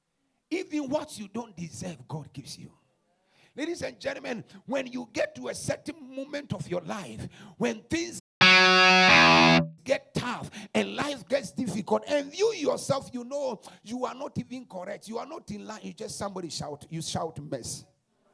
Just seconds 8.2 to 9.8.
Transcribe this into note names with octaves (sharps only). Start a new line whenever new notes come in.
F#3
E2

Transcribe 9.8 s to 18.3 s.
get tough and life gets difficult, and you yourself, you know you are not even correct, you are not in line, you just somebody shout, you shout mercy.